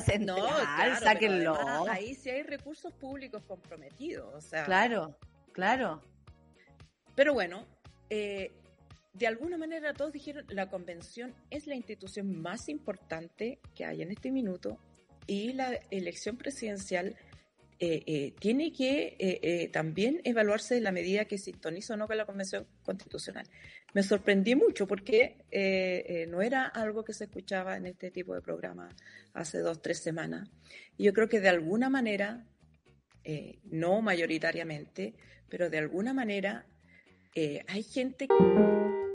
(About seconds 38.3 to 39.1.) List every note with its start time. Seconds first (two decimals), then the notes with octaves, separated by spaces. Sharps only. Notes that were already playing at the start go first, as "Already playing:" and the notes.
Already playing: G4 A#4
38.39 F3
38.56 G#3